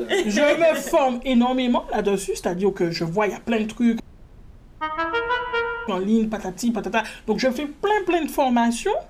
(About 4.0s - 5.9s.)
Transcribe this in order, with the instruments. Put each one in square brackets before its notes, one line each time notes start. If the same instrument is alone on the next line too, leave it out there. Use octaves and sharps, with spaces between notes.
[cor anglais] D#4
E4
A#4
B4
A#4